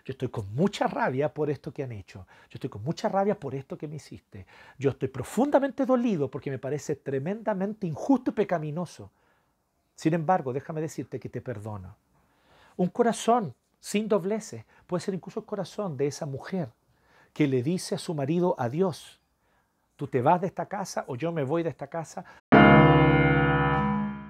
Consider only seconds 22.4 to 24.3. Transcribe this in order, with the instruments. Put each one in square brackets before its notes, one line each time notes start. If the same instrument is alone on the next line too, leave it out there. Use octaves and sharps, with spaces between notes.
[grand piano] C#2 D#3 F5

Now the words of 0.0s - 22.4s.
Yo estoy con mucha rabia por esto que han hecho. Yo estoy con mucha rabia por esto que me hiciste. Yo estoy profundamente dolido porque me parece tremendamente injusto y pecaminoso. Sin embargo, déjame decirte que te perdono. Un corazón sin dobleces puede ser incluso el corazón de esa mujer que le dice a su marido adiós tú te vas de esta casa o yo me voy de esta casa